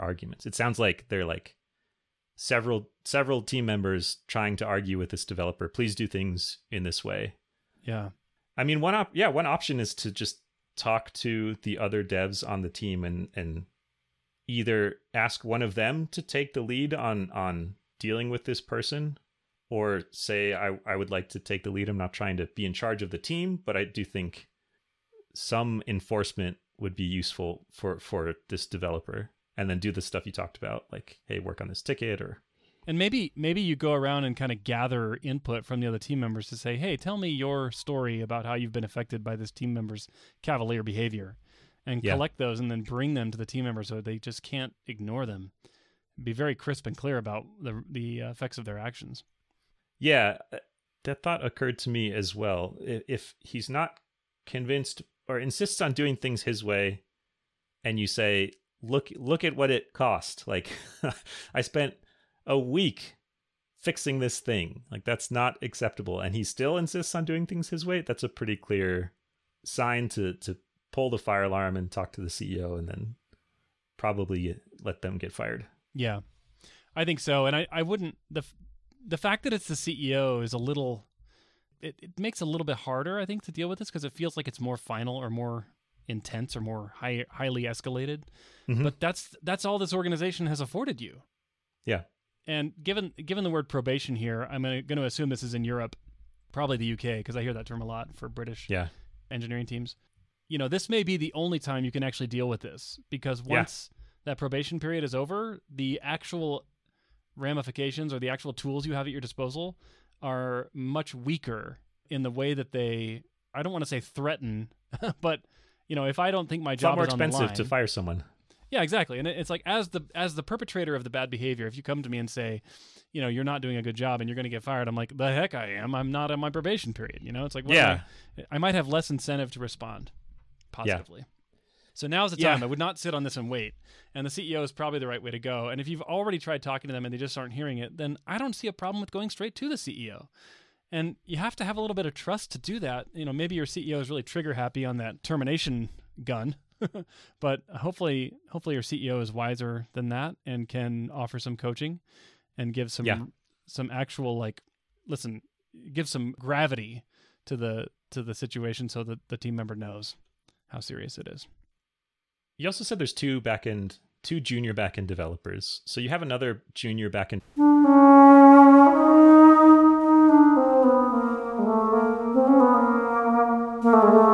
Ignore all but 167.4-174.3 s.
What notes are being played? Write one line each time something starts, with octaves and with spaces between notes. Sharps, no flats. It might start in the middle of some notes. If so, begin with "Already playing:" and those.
D4
C#4
E4
D#4
D#4
D4
C4
B3
A#3
G#3
A3
A#3
C4
C#4
B3
A#3
A#3
A3
G#3
A3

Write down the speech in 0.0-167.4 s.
arguments. It sounds like they're like several several team members trying to argue with this developer. Please do things in this way. Yeah. I mean, one op- yeah, one option is to just talk to the other devs on the team and and either ask one of them to take the lead on on dealing with this person or say I, I would like to take the lead. I'm not trying to be in charge of the team, but I do think some enforcement would be useful for for this developer and then do the stuff you talked about like hey work on this ticket or And maybe maybe you go around and kind of gather input from the other team members to say, "Hey, tell me your story about how you've been affected by this team member's cavalier behavior." And Yeah. collect those and then bring them to the team members so they just can't ignore them. Be very crisp and clear about the the uh, effects of their actions. Yeah, uh, that thought occurred to me as well. If he's not convinced or insists on doing things his way, and you say, "Look, look at what it cost," like I spent a week fixing this thing, like that's not acceptable, and he still insists on doing things his way. That's a pretty clear sign to to pull the fire alarm and talk to the CEO, and then probably let them get fired. Yeah, I think so. And I, I wouldn't the the fact that it's the CEO is a little it, it makes it a little bit harder, I think, to deal with this because it feels like it's more final or more intense or more high, highly escalated. Mhm. But that's that's all this organization has afforded you. Yeah, And given given the word probation here, I'm going to assume this is in Europe, probably the UK, because I hear that term a lot for British yeah, engineering teams. You know, this may be the only time you can actually deal with this because Yeah. once that probation period is over, the actual ramifications or the actual tools you have at your disposal are much weaker in the way that they I don't want to say threaten, but you know, if I don't think my it's job more is the expensive line, to fire someone. yeah, exactly. And it's like as the as the perpetrator of the bad behavior, if you come to me and say, you know, you're not doing a good job and you're going to get fired, I'm like, the heck I am. I'm not on my probation period. You know, it's like, am Yeah. I, I might have less incentive to respond positively. So now's the Yeah. time. I would not sit on this and wait. And the CEO is probably the right way to go. And if you've already tried talking to them and they just aren't hearing it, then I don't see a problem with going straight to the CEO. And you have to have a little bit of trust to do that. You know, maybe your CEO is really trigger happy on that termination gun, but hopefully, hopefully your CEO is wiser than that and can offer some coaching and give some Yeah. some actual like, listen, give some gravity to the to the situation so that the team member knows how serious it is. You also said there's two backend, two junior backend developers. So you have another junior backend